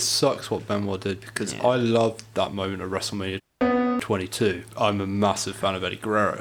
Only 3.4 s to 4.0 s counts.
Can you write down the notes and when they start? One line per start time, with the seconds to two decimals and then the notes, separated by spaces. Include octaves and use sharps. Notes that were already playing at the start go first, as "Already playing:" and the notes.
3.61 B3